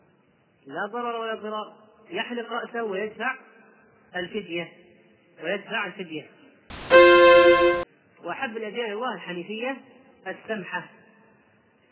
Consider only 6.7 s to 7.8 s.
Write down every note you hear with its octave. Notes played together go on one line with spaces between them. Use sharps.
F4 C5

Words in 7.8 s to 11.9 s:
وأحب الأديان الله الحنيفية السمحة.